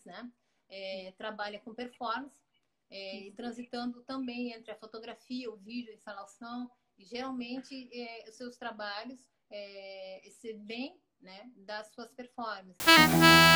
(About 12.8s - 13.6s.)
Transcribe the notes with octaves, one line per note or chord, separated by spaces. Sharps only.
E4
E2 D#4
E3
E4
E2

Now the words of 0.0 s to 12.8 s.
né? É, trabalha com performance, é, transitando também entre a fotografia, o vídeo, a instalação, e geralmente é, os seus trabalhos é, se vêm né, das suas performances,